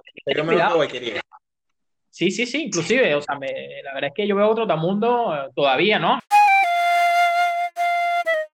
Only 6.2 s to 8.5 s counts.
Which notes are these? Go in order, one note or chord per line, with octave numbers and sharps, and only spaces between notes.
G#5
G5
F5
F5
E5
D#5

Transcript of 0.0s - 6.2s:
se vio mejor que Sí, sí, sí, inclusive, o sea, la verdad es que yo veo a Trotamundo eh, todavía, ¿no?